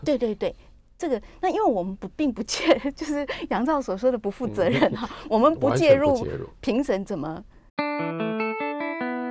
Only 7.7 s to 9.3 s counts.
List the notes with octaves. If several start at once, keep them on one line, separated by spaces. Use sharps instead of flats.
D4
E3
A3
A4
D4
E4
B3